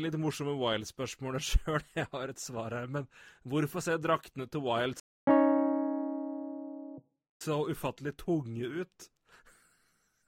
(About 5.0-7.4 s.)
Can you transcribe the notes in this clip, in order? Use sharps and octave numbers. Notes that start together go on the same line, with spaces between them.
C#4 D#4 C#5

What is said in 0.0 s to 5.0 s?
litt morsomme Wild-spørsmålet sjøl. Jeg har et svar her. Men hvorfor ser draktene til Wild